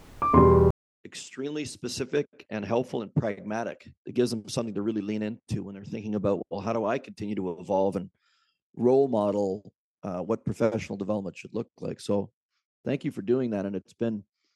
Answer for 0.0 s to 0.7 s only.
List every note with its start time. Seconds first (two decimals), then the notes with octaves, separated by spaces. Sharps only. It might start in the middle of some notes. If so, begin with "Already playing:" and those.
0.22 D6
0.33 E2 B2 G3 C6